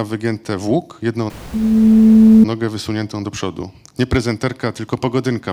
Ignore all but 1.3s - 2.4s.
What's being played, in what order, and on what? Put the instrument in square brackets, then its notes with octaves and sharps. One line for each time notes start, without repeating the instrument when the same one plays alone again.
[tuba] A3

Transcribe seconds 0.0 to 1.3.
wygięte w łuk, jedną